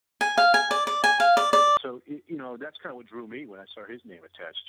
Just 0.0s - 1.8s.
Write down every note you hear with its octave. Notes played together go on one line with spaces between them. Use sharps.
G#5
F5
G#5
D5
D5
G#5
F5
D5
D5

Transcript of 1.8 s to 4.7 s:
So you know that's kind of what drew me when I saw his name attached